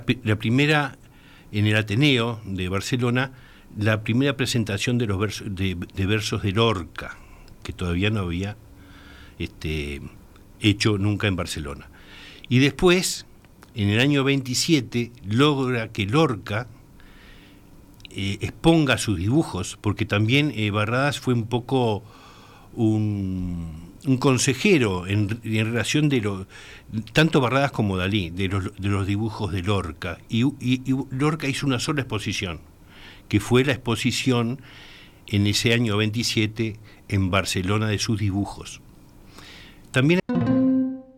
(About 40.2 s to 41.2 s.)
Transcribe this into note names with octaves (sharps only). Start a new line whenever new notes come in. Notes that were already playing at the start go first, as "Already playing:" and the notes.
B3
F3
A#2
C4